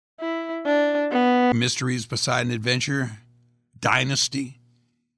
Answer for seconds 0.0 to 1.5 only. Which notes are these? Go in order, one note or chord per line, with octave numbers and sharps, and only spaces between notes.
E4
D4
B3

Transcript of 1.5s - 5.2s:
Mysteries, Poseidon Adventure, Dynasty.